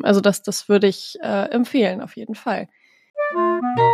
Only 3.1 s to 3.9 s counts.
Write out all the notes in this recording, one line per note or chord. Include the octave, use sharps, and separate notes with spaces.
D5
A3 F4
B3
B2 A#4 A#5 B6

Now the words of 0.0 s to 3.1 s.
Also das, das würde ich äh, empfehlen, auf jeden Fall.